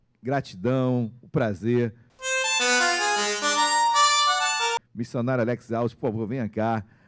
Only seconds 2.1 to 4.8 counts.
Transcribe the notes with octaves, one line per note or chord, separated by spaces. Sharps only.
C5
A5
B3
F4
G#4
G#3
D4
A#5
D5
F#5
A5
A#4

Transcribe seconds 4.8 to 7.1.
Missionário Alex Alves, por favor, venha cá,